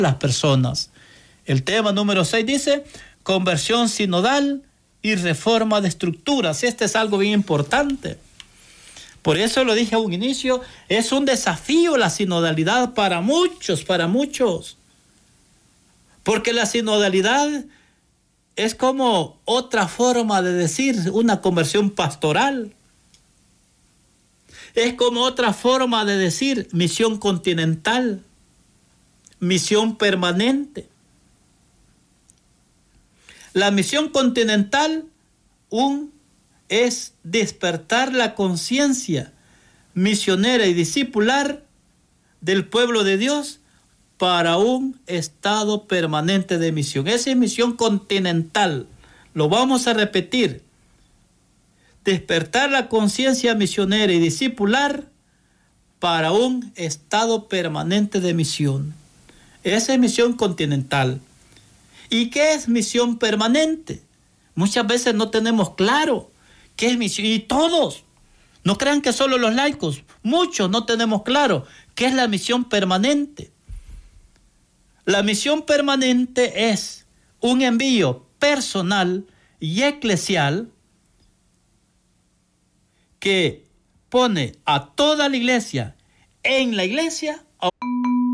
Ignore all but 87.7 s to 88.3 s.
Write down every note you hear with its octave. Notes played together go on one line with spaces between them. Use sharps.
B3
B3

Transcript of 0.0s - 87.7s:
las personas. El tema número 6 dice conversión sinodal y reforma de estructuras. Este es algo bien importante. Por eso lo dije a un inicio, es un desafío la sinodalidad para muchos, para muchos. Porque la sinodalidad es como otra forma de decir una conversión pastoral. Es como otra forma de decir misión continental, misión permanente. La misión continental un, es despertar la conciencia misionera y discipular del pueblo de Dios para un estado permanente de misión. Esa es misión continental. Lo vamos a repetir despertar la conciencia misionera y discipular para un estado permanente de misión. Esa es misión continental. ¿Y qué es misión permanente? Muchas veces no tenemos claro qué es misión. Y todos, no crean que solo los laicos, muchos no tenemos claro qué es la misión permanente. La misión permanente es un envío personal y eclesial que pone a toda la iglesia en la iglesia a